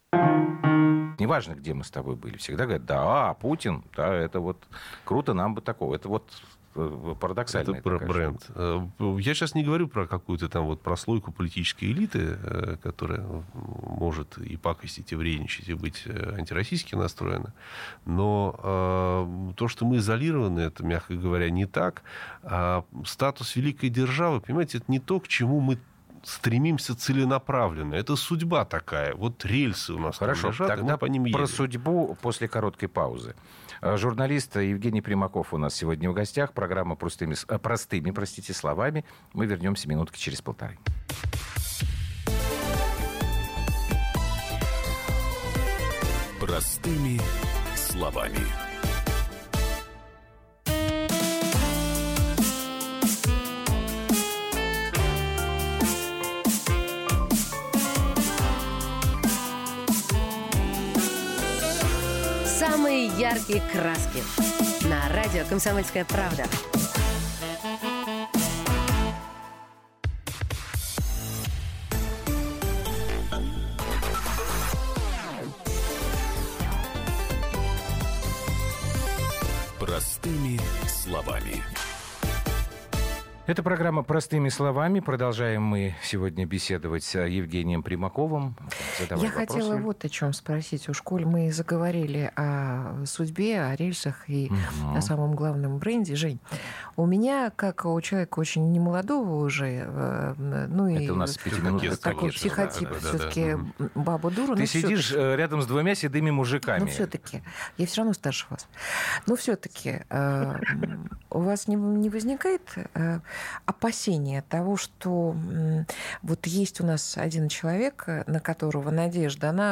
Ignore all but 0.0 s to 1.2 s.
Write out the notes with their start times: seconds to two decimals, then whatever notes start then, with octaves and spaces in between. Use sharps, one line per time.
0.13 F3
0.22 D#3
0.64 D#3